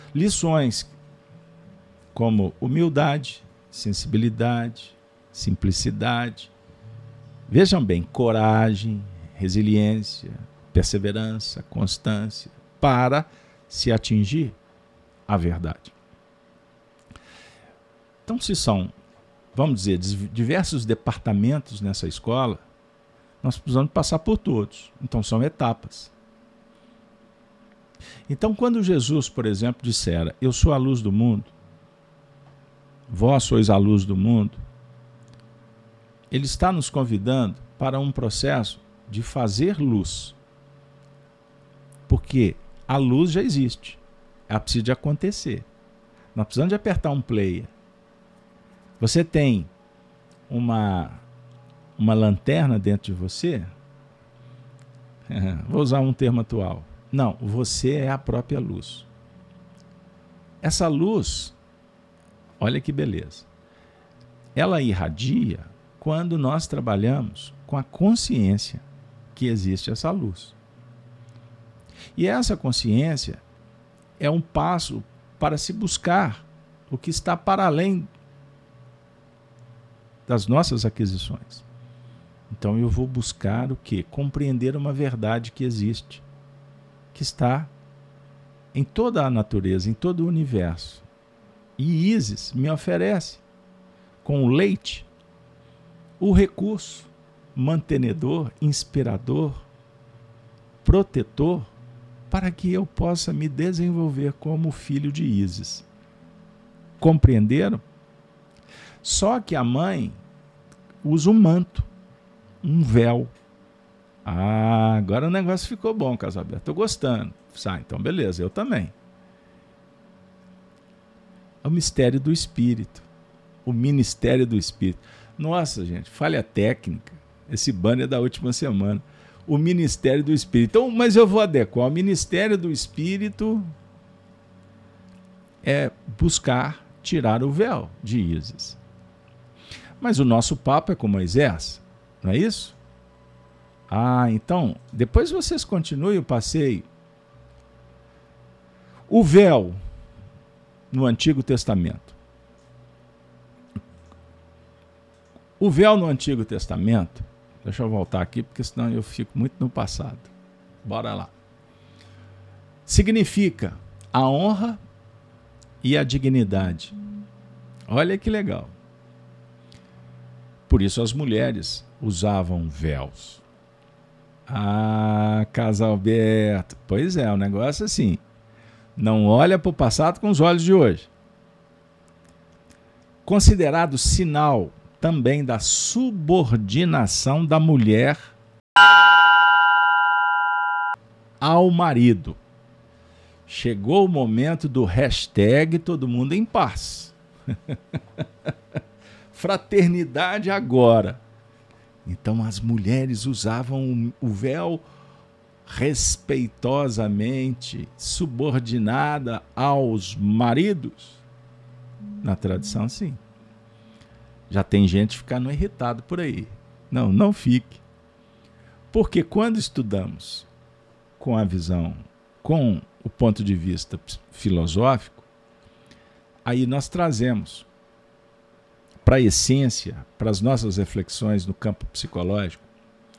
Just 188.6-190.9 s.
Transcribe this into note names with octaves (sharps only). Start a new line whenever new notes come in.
G#5 B5 F6 G6 F7 F#7